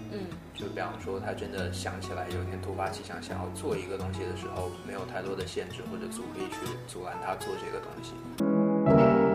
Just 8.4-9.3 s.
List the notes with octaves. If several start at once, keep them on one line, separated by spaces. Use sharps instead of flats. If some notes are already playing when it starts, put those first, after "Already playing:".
Already playing: E3 G#3 C#4
C#3 G3 A#3 E5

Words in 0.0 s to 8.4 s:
嗯就比方说他真的想起来有一天突发奇想想要做一个东西的时候，没有太多的限制或者阻力去阻拦他做这个东西，